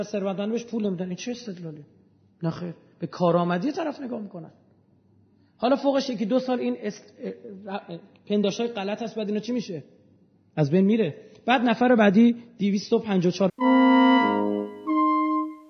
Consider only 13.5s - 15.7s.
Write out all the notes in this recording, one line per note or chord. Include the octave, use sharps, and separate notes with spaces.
A#3 C4 A#5 B5
G#2
D#4 C6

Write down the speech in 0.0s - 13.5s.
ثروتمند بهش پول نمیدن. این چه استدلالی؟ نه خیر. به کارآمدی طرف نگاه می‌کنن. حالا فوقش یکی دو سال این است... پنداشت‌های غلط هست بعد اینا چی میشه؟ از بین میره. بعد نفر بعدی 254